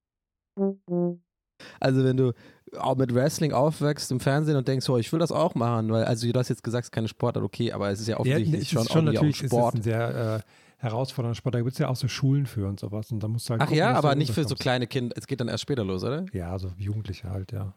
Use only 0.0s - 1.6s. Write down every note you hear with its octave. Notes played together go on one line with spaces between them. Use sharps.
G3
F3